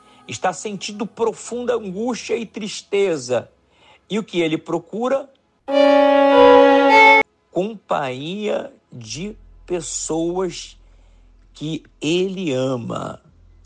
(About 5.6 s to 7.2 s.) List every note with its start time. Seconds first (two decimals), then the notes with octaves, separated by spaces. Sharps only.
5.73 C#4 D5
6.31 B4
6.90 A4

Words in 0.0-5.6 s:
está sentindo profunda angústia e tristeza. E o que ele procura?